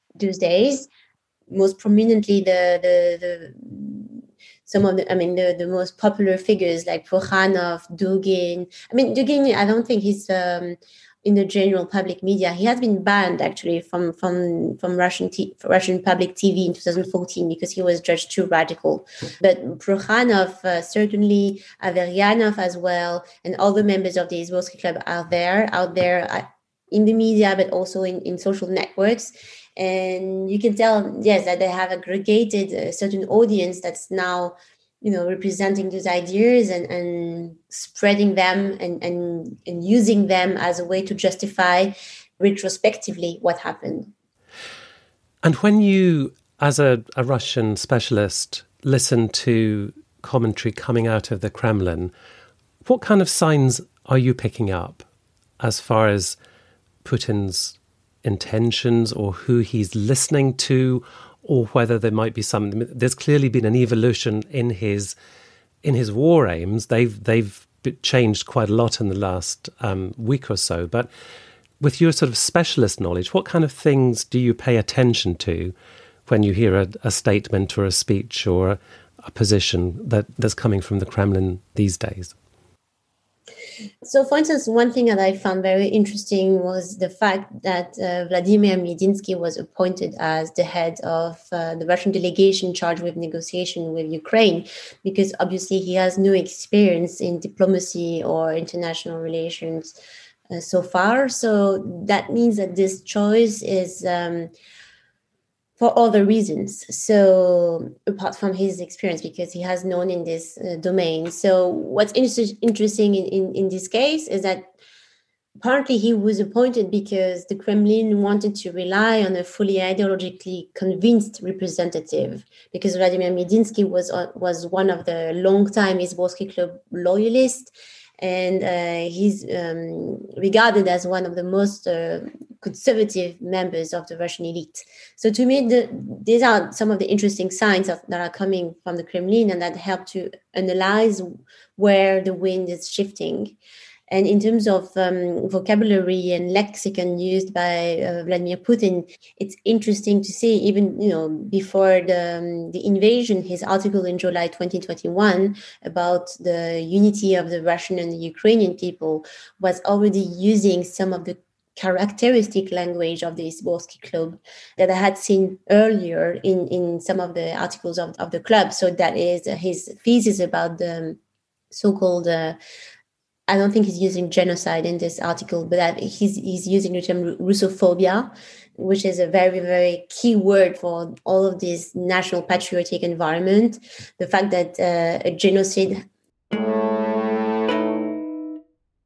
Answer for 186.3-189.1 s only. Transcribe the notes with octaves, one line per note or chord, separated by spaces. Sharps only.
A2 G#3 A3
D#4 E4 B4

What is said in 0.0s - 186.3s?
these days. Most prominently, the, the, the some of the, I mean, the, the most popular figures like Prokhanov, Dugin. I mean, Dugin, I don't think he's um, in the general public media. He has been banned actually from from from Russian t- Russian public TV in 2014 because he was judged too radical. But Prokhanov, uh, certainly Averyanov as well, and all the members of the Izborski Club are there out there uh, in the media, but also in, in social networks. And you can tell, yes, that they have aggregated a certain audience that's now you know representing those ideas and, and spreading them and, and, and using them as a way to justify retrospectively what happened. And when you as a, a russian specialist listen to commentary coming out of the kremlin what kind of signs are you picking up as far as putin's intentions or who he's listening to or whether there might be some. There's clearly been an evolution in his in his war aims. They've they've changed quite a lot in the last um, week or so. But with your sort of specialist knowledge, what kind of things do you pay attention to when you hear a, a statement or a speech or a position that, that's coming from the Kremlin these days? So, for instance, one thing that I found very interesting was the fact that uh, Vladimir Medinsky was appointed as the head of uh, the Russian delegation charged with negotiation with Ukraine, because obviously he has no experience in diplomacy or international relations uh, so far. So that means that this choice is. Um, for other reasons. So apart from his experience, because he has known in this uh, domain. So what's inter- interesting in, in, in this case is that partly he was appointed because the Kremlin wanted to rely on a fully ideologically convinced representative. Because Vladimir Medinsky was uh, was one of the long-time Izborsky Club loyalists, and uh, he's um, regarded as one of the most uh, conservative members of the Russian elite. So to me, the, these are some of the interesting signs of, that are coming from the Kremlin and that help to analyze where the wind is shifting. And in terms of um, vocabulary and lexicon used by uh, Vladimir Putin, it's interesting to see even you know before the um, the invasion, his article in July 2021 about the unity of the Russian and the Ukrainian people was already using some of the characteristic language of the Izborsky Club that I had seen earlier in, in some of the articles of, of the club. So that is his thesis about the so-called uh, I don't think he's using genocide in this article, but he's he's using the term Russophobia, which is a very very key word for all of this national patriotic environment. The fact that uh, a genocide